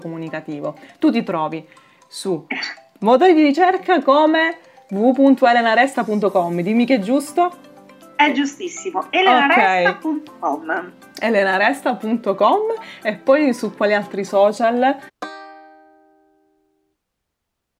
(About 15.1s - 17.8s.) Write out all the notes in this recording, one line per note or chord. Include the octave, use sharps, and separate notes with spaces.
D#4 G4